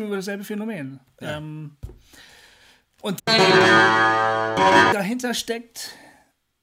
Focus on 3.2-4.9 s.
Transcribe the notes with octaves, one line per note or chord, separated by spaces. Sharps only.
A3
F#3
A2
A2
F#2
A2